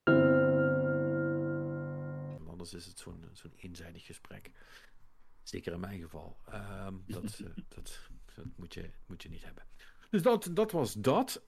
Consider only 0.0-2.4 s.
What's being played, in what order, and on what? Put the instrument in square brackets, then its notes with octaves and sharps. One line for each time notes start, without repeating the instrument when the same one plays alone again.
[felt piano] G1 C4 [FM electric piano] E4 F6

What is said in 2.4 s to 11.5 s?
Want anders is het zo'n zo'n eenzijdig gesprek. Zeker in mijn geval. Ehm, dat, eh, dat, dat moet, je, moet je niet hebben. Dus dat, dat was dat.